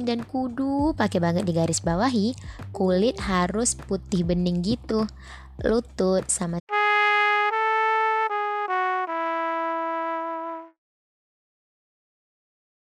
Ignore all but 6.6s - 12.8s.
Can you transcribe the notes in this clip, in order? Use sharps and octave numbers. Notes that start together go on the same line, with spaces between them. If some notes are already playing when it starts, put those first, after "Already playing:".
G#4
A4
G#4
F#4
E4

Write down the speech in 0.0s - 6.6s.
dan kudu pakai banget di garis bawahi, kulit harus putih bening gitu lutut sama